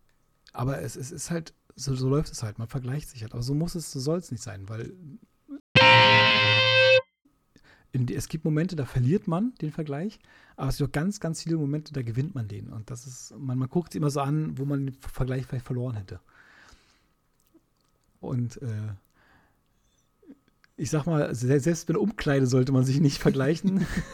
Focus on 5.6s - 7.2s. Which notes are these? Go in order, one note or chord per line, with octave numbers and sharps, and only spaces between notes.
C5 A#5